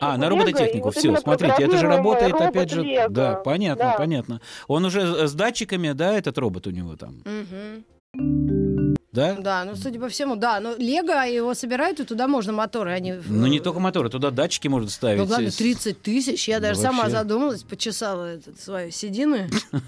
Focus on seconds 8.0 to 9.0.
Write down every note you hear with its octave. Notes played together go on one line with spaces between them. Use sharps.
C4
D2 D3 D4
G3 G4
C3 G3
D3 D4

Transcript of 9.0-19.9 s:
Да? Да, ну, судя по всему, да. Но Лего его собирают, и туда можно моторы, они... Ну, не только моторы, туда датчики можно ставить. Ну, главное, С- 30 тысяч. Я Ну, даже сама вообще. задумалась, почесала этот, свою седину.